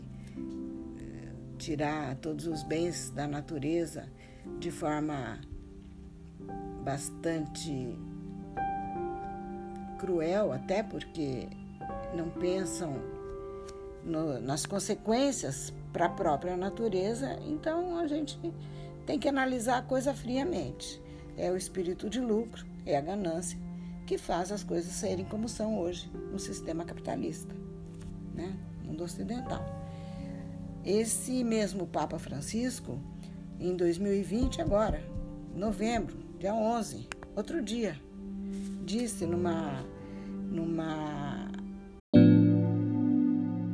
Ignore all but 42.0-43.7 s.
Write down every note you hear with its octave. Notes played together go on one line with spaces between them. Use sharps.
A2 F3 B3 D4